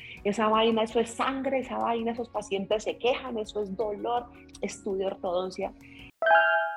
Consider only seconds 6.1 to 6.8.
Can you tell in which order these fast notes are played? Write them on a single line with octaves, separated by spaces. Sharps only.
E5 G6 G#5 F6